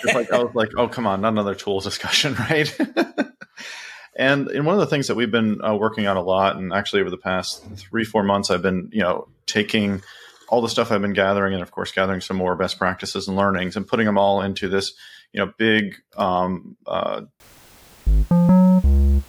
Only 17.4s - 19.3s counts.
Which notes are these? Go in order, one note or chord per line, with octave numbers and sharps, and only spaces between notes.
G#1
F3
F#3
C#2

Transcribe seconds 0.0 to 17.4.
like I was like, oh, come on, not another tools discussion, right? and and one of the things that we've been uh, working on a lot, and actually over the past three, four months, I've been, you know, taking all the stuff I've been gathering, and of course, gathering some more best practices and learnings, and putting them all into this, you know, big um, uh,